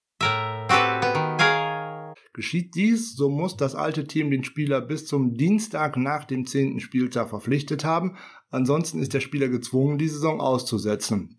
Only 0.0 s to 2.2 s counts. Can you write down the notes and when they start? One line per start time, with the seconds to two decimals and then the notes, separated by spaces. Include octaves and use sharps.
0.21 A2 A#4 E5
0.69 C4 F#4 G4 A4 B4
1.02 B3
1.15 D#3
1.39 G#4 A#4 C#5 F5 G#5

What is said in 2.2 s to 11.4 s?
Geschieht dies, so muss das alte Team den Spieler bis zum Dienstag nach dem 10. Spieltag verpflichtet haben. Ansonsten ist der Spieler gezwungen, die Saison auszusetzen.